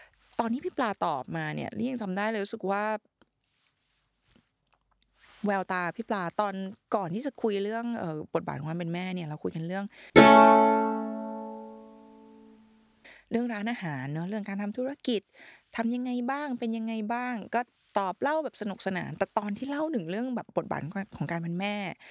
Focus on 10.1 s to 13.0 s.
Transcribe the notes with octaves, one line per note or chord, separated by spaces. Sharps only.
A3 C#4 A4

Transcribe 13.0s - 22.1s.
เรื่องร้านอาหารเนาะเรื่องการทำธุรกิจทำยังไงบ้างเป็นยังไงบ้าง ก็ตอบเล่าแบบสนุกสนาน แต่ตอนที่เล่าถึงเรื่องแบบบทบาทของการเป็นแม่